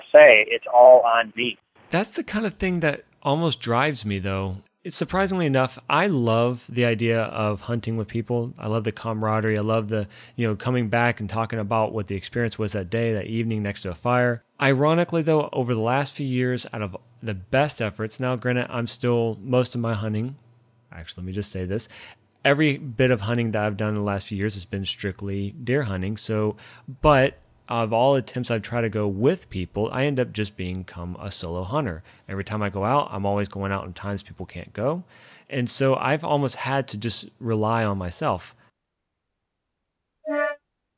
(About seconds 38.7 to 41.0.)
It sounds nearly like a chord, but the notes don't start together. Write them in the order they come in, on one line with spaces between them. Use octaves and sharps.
D#5 D4 D5